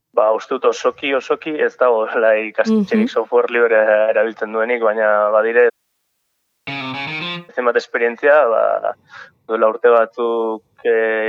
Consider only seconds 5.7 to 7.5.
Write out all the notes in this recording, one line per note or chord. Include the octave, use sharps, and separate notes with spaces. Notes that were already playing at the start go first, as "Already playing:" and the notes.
C#3
C3
C#3
D#3
F3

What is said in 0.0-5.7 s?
Ba, uste dut osoki, osoki, ez dago la ikastetxerik software librea erabiltzen duenik, baina badire